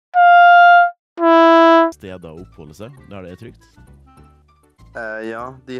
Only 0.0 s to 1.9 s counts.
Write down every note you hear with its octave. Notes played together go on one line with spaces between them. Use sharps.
F5
E4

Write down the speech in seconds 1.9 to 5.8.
steder å oppholde seg der det er trygt? Eh, ja, de